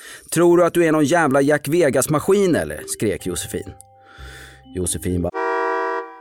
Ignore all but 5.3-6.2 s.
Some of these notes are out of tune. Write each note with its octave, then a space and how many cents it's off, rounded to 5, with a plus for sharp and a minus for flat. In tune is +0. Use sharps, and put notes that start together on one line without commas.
E4 -5 G4 -30 A#4 +15